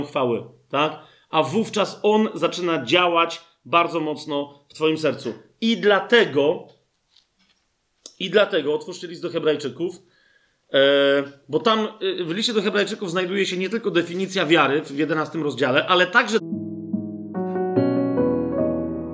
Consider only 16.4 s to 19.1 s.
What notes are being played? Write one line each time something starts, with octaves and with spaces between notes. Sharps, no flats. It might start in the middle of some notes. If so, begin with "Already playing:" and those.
Already playing: E3 G#3
G#2
G#2
F#3 F#4
F#4
B2 C#4
C#4
E2 B4
C#5
E2 D#5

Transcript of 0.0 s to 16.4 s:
chwały. Tak? A wówczas On zaczyna działać bardzo mocno w twoim sercu. I dlatego, i dlatego, otwórzcie list do Hebrajczyków, e, bo tam e, w liście do Hebrajczyków znajduje się nie tylko definicja wiary w 11 rozdziale, ale także